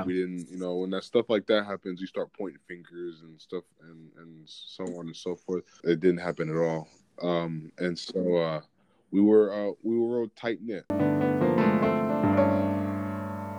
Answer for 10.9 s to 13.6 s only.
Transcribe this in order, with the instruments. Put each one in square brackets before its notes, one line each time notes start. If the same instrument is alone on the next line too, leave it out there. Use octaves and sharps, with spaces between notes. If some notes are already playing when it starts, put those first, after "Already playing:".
Already playing: [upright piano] G2 A3 [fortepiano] D4 D#4
[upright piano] D3 [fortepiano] B3
[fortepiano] B3
[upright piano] F3 [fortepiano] A#3
[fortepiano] A3
G#3
[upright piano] A3 [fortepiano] C4
[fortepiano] D4
[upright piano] G2
[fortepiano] D4
C#4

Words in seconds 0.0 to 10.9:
We didn't you know when that stuff like that happens, you start pointing fingers and stuff and and so on and so forth. It didn't happen at all. Um and so uh we were uh we were real tight knit.